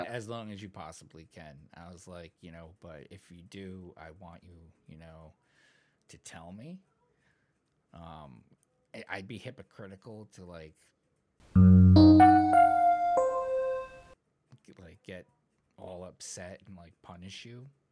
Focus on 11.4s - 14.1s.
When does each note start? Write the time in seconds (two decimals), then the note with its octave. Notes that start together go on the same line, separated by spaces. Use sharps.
11.56 F#2
11.96 D#4
12.20 F#5
12.53 F5
13.17 C5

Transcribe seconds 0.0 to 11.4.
as long as you possibly can. I was like, you know, but if you do, I want you, you know, to tell me. Um, I'd be hypocritical to like,